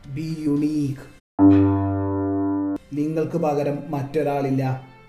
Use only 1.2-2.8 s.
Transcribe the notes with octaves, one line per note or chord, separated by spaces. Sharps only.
G2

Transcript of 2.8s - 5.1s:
നിങ്ങൾക്ക് പകരം മറ്റൊരാളില്ല.